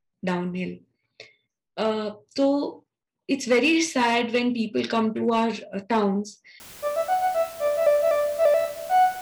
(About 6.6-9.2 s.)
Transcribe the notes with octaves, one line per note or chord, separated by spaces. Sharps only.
D5
E5
F#5
F#5
E5
D5
E5
D5
E5
D5
E5
D5
E5
F#5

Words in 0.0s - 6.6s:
down hill तो very sad when people come to our uh, towns